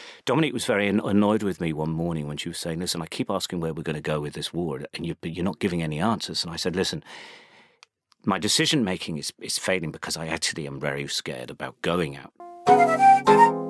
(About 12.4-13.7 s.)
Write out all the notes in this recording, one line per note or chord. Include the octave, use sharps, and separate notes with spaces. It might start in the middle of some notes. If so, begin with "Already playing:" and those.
Already playing: F4
C#3 F#3 B3 F#5
F5
E5
G5
E3 G#3 C4 F4 A5
A#5